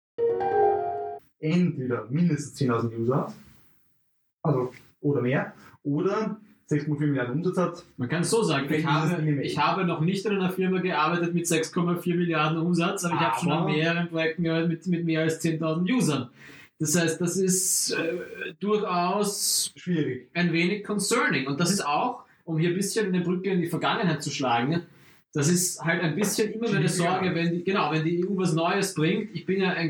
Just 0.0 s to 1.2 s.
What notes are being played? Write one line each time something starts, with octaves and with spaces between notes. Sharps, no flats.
A#4
F#4
G5
G#4
F5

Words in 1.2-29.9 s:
entweder mindestens 10.000 User hat, also oder mehr, oder 6,4 Milliarden Umsatz hat. Man kann es so sagen, ich habe, ich habe noch nicht in einer Firma gearbeitet mit 6,4 Milliarden Umsatz, aber ich habe schon an Aber- mehreren Projekten gearbeitet mit, mit mehr als 10.000 Usern. Das heißt, das ist äh, durchaus Schwierig. ein wenig concerning. Und das ist auch, um hier ein bisschen eine Brücke in die Vergangenheit zu schlagen, das ist halt ein bisschen immer meine. Sorge, wenn die, genau, wenn die EU was Neues bringt. Ich bin ja ein